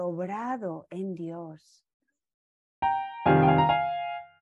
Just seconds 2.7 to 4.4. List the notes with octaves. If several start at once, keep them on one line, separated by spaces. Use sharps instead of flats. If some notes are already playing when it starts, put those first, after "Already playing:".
G5 A#5
F2 C3 D#3 G3 F5 G#5
G5
F5 G#5
A#5
F5 G#5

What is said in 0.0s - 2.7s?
obrado en Dios.